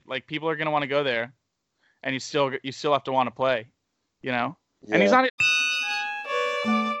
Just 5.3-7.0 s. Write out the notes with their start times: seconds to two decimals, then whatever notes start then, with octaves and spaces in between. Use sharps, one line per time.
5.40 D#6 F#6 E7
5.82 G#5
6.27 B4 C#5 D5
6.64 A3 F#5 D6